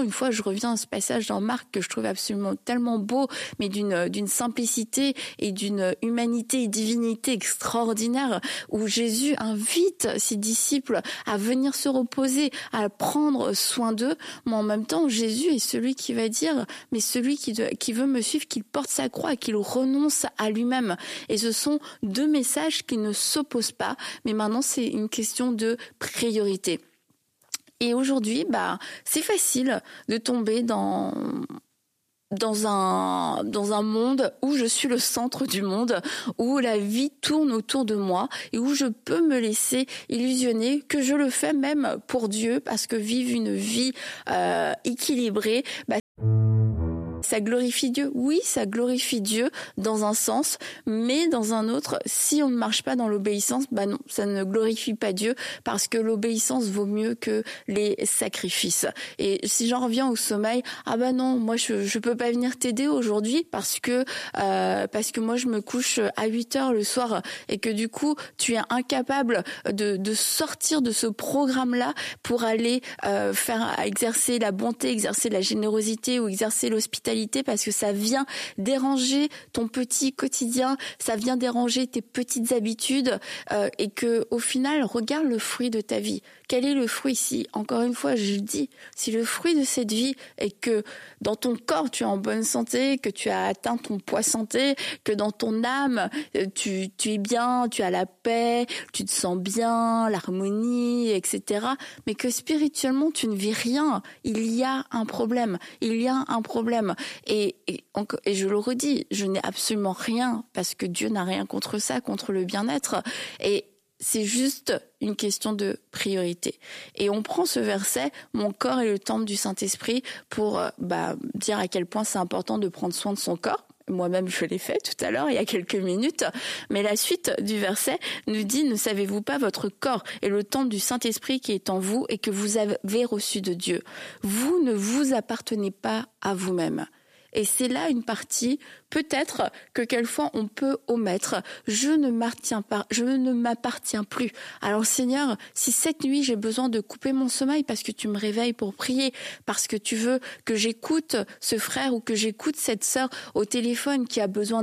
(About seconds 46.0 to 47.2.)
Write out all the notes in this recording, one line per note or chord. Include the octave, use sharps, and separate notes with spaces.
A2
E2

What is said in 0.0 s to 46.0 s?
une fois, je reviens à ce passage dans Marc que je trouve absolument tellement beau, mais d'une d'une simplicité et d'une humanité et divinité extraordinaire où Jésus invite ses disciples à venir se reposer, à prendre soin d'eux, mais en même temps Jésus est celui qui va dire mais celui qui, qui veut me suivre qu'il porte sa croix, qu'il renonce à lui-même. Et ce sont deux messages qui ne s'opposent pas, mais maintenant c'est une question de priorité. Et aujourd'hui, bah, c'est facile de tomber dans dans un dans un monde où je suis le centre du monde, où la vie tourne autour de moi et où je peux me laisser illusionner que je le fais même pour Dieu parce que vivre une vie euh, équilibrée, bah